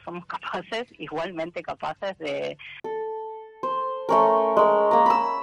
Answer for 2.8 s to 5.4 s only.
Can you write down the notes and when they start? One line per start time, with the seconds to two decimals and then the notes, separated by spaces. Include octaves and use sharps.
2.84 A4
3.63 C5
4.09 A3 C#4 A#4
4.57 G#3 A#4
4.91 A#3 A#5
5.06 B5 E6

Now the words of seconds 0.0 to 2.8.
somos capaces, igualmente capaces de